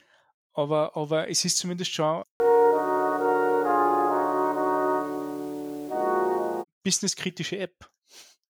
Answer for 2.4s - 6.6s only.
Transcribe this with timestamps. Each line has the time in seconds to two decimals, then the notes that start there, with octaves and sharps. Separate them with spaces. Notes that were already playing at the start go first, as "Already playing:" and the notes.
Already playing: D3 F#3 F#4 A#4
2.72 D#4 F#4
3.18 F#4 A#4
3.63 F4 G#4
4.09 D#4 F#4
4.53 D#4 F#4
5.89 A#2 F3 G#3 D#4 F#4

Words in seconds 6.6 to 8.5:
businesskritische App.